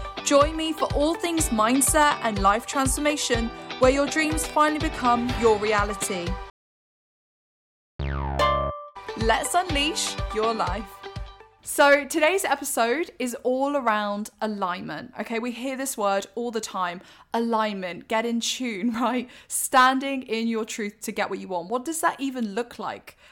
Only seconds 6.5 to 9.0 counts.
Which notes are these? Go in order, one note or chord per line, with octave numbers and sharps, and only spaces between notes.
C#2
D5 C6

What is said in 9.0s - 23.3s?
Let's unleash your life. So, today's episode is all around alignment. Okay, we hear this word all the time alignment, get in tune, right? Standing in your truth to get what you want. What does that even look like?